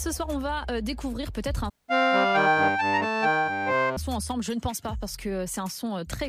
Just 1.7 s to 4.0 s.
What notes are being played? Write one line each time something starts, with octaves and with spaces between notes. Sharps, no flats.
C4 F5
G3
D#3 G5
G2
G2 A5
A#5
A3 A5
D#3 G5
G2
C3 C5